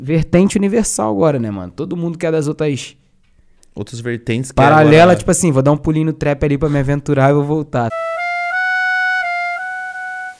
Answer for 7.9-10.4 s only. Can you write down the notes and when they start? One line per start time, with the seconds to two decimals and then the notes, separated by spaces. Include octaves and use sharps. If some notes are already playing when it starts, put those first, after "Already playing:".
Already playing: E5
8.17 F5
8.52 F#5
9.22 F5
9.58 F#5
9.93 F#5